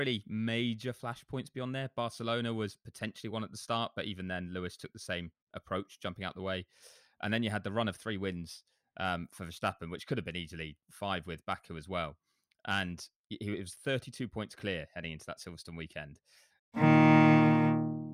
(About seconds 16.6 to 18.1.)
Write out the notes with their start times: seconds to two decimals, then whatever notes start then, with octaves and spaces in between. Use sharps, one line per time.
16.77 A#2 D#3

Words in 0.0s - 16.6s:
really major flashpoints beyond there. Barcelona was potentially one at the start, but even then, Lewis took the same approach, jumping out the way, and then you had the run of three wins um, for Verstappen, which could have been easily five with Baku as well, and it was 32 points clear heading into that Silverstone weekend